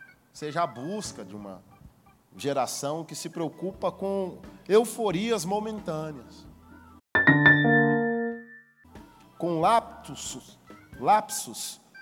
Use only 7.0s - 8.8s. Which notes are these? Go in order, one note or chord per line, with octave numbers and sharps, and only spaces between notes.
A6
D3 A#6
A6
A#3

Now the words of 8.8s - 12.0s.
com lapsos, lapsos